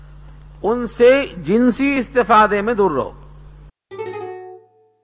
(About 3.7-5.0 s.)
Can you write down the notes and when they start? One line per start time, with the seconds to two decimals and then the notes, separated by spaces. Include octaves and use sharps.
3.91 G4
3.98 A4
4.06 F#4
4.13 G#4
4.20 F#4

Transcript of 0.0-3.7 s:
ان سے جنسی استفادے میں دور رہو۔